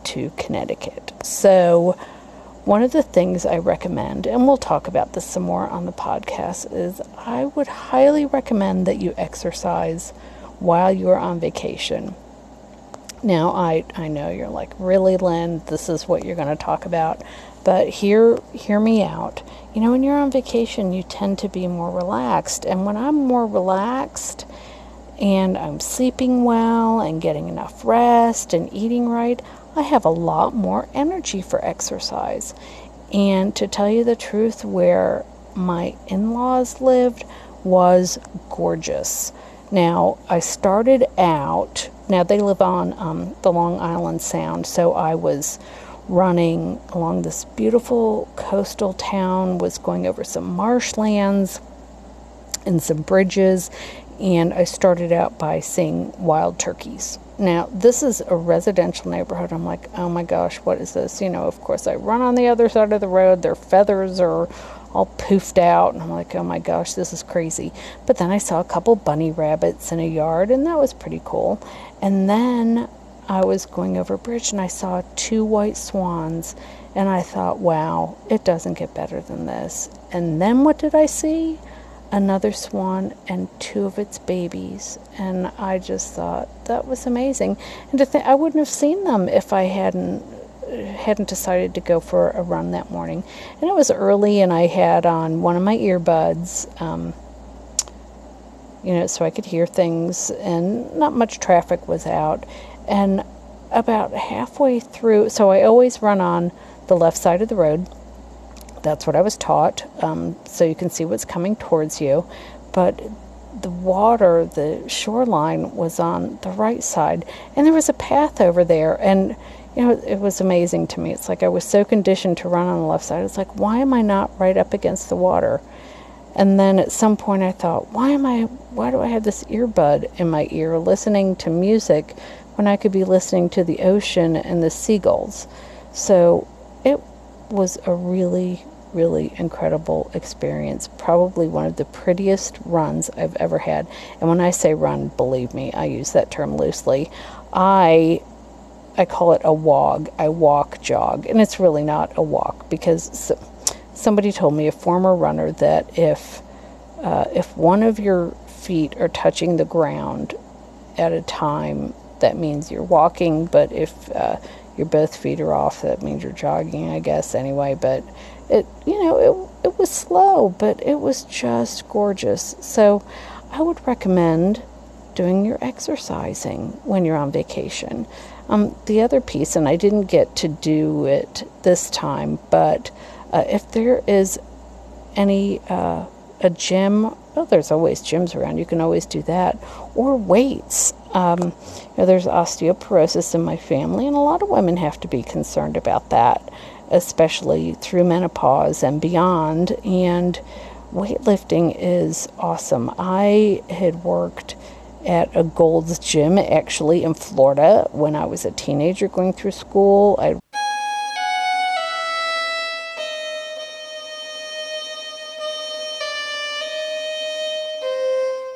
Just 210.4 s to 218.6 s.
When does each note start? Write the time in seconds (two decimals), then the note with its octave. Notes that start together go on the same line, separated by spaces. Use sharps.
210.54 G#5
211.16 F#5
211.76 E5
212.97 D#5
213.59 D#5
215.40 D#5
216.00 D5
216.61 D#5
217.82 C5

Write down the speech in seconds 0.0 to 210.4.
to Connecticut. So, one of the things I recommend, and we'll talk about this some more on the podcast, is I would highly recommend that you exercise while you're on vacation. Now, I, I know you're like, really, Lynn, this is what you're going to talk about. But hear, hear me out. You know, when you're on vacation, you tend to be more relaxed. And when I'm more relaxed and I'm sleeping well and getting enough rest and eating right, I have a lot more energy for exercise. And to tell you the truth, where my in laws lived was gorgeous. Now, I started out, now they live on um, the Long Island Sound, so I was running along this beautiful coastal town, was going over some marshlands and some bridges, and I started out by seeing wild turkeys. Now, this is a residential neighborhood. I'm like, oh my gosh, what is this? You know, of course, I run on the other side of the road, their feathers are all poofed out. And I'm like, oh my gosh, this is crazy. But then I saw a couple bunny rabbits in a yard, and that was pretty cool. And then I was going over a bridge and I saw two white swans. And I thought, wow, it doesn't get better than this. And then what did I see? Another swan and two of its babies. And I just thought that was amazing. And to think I wouldn't have seen them if I hadn't hadn't decided to go for a run that morning. And it was early, and I had on one of my earbuds, um, you know, so I could hear things, and not much traffic was out. And about halfway through, so I always run on the left side of the road. That's what I was taught, um, so you can see what's coming towards you. But the water, the shoreline was on the right side, and there was a path over there. And you know, it was amazing to me. It's like I was so conditioned to run on the left side. It's like, why am I not right up against the water? And then at some point I thought, why am I, why do I have this earbud in my ear listening to music when I could be listening to the ocean and the seagulls? So it was a really, really incredible experience. Probably one of the prettiest runs I've ever had. And when I say run, believe me, I use that term loosely. I I call it a wog. I walk jog, and it's really not a walk because somebody told me, a former runner, that if uh, if one of your feet are touching the ground at a time, that means you're walking. But if uh, your both feet are off, that means you're jogging, I guess. Anyway, but it you know it it was slow, but it was just gorgeous. So I would recommend doing your exercising when you're on vacation. Um, the other piece, and I didn't get to do it this time, but uh, if there is any uh, a gym, well, there's always gyms around. You can always do that, or weights. Um, you know, there's osteoporosis in my family, and a lot of women have to be concerned about that, especially through menopause and beyond. And weightlifting is awesome. I had worked at a Gold's Gym actually in Florida when I was a teenager going through school. I'd